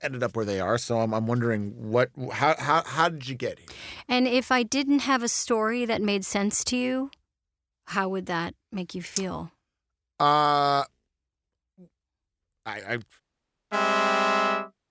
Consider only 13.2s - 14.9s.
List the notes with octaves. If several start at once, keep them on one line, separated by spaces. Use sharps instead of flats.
G3 G#3 C4 E5